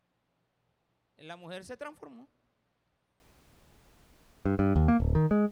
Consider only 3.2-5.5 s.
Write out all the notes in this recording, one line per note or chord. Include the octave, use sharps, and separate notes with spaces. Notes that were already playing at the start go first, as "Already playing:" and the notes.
G2
G2
D#2
A#3
D1
D#3
G#3